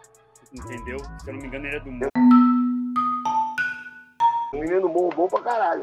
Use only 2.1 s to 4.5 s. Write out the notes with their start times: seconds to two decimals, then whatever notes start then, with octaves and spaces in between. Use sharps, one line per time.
2.15 B3
2.31 E6
2.96 D#6
3.25 A5
3.58 F#6
4.20 A#5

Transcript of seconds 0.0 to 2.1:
Entendeu? Se eu não me engano, ele é do Morro.